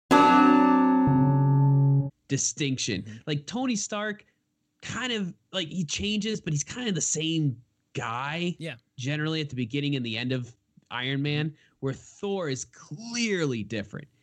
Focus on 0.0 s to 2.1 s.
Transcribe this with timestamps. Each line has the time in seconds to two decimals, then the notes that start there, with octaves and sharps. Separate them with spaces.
0.11 F#3 C4 D4
1.07 C#3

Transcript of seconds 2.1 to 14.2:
distinction. Mm-hmm. Like Tony Stark kind of like he changes, but he's kind of the same guy yeah. generally at the beginning and the end of Iron Man, where Thor is clearly different.